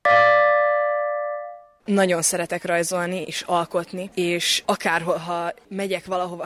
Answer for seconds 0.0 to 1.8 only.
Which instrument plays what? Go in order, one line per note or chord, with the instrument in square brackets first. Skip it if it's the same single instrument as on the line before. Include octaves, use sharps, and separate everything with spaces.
[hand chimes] D5 F5 D6 A6 B6